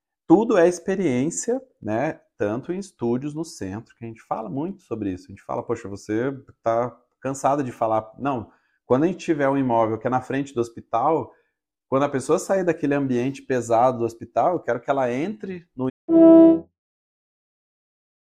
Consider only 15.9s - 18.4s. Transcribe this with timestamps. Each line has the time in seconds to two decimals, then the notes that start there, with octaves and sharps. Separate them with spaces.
16.09 F2 E3 G3 E4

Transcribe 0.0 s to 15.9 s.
tudo é experiência, né? Tanto em estúdios no centro, que a gente fala muito sobre isso. A gente fala, poxa, você tá cansada de falar. Não, quando a gente tiver um imóvel que é na frente do hospital, quando a pessoa sair daquele ambiente pesado do hospital, eu quero que ela entre no